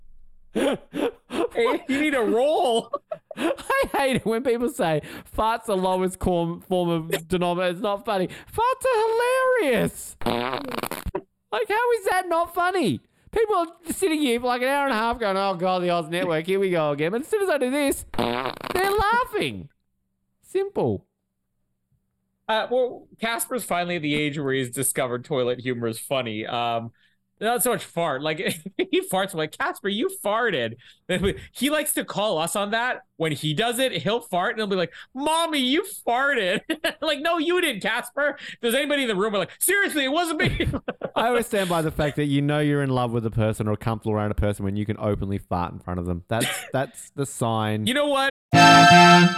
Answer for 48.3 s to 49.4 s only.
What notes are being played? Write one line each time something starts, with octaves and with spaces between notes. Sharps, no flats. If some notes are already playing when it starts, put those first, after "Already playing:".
E3 C#4 F5 A5 E6 G6
F3